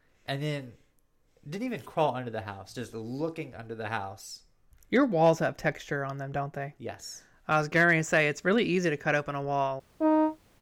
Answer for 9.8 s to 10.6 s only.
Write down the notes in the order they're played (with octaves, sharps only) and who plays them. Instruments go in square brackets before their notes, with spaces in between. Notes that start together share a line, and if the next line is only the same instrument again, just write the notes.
[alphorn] D#4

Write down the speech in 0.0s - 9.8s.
and then didn't even crawl under the house just looking under the house Your walls have texture on them, don't they? yes I was going to say it's really easy to cut open a wall.